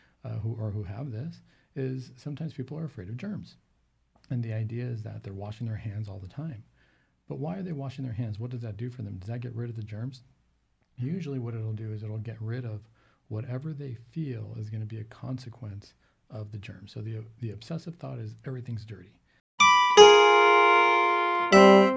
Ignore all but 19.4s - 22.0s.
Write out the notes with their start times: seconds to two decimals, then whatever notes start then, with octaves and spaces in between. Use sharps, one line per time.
19.60 B5 D6
19.97 F4 G#4 A#4
21.53 G3 C4 E5